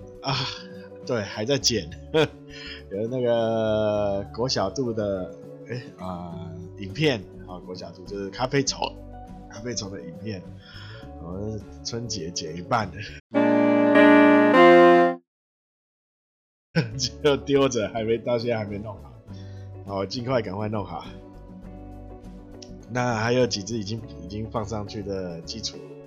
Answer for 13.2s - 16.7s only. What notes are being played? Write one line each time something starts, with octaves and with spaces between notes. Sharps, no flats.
A#2 G#3 D4
A#2 G#3 D4
F3 C4 F4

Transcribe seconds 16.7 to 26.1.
就丢着，还没到现在还没弄好，好，尽快赶快弄好。那还有几只已经已经放上去的基础